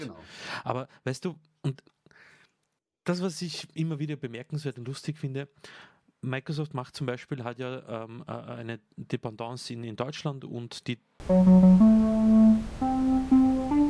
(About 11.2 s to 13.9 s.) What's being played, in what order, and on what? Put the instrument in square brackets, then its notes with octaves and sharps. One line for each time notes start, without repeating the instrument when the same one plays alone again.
[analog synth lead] F#3
F#3
F#3
A3
C4
C4
D4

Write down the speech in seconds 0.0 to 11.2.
Genau. Aber weißt du, und das, was ich immer wieder bemerkenswert und lustig finde, Microsoft macht zum Beispiel, hat ja ähm, äh, eine Dependance in, in Deutschland und die